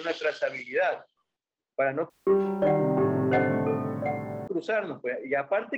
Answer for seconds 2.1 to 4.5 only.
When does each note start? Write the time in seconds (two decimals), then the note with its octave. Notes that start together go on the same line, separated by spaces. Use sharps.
2.27 G3 G4
2.44 F#3
2.62 D#3 D5 F#5
2.79 C3
2.97 A2 G4
3.15 C3
3.31 D3 C5 D#5 F#5
3.50 A3
3.67 A4
4.02 D5 F#5